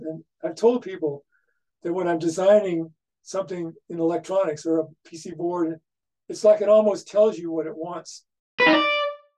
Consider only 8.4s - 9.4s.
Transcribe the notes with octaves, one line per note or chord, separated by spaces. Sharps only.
B4
D#4
D5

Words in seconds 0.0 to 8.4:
And I've told people that when I'm designing something in electronics or a PC board, it's like it almost tells you what it wants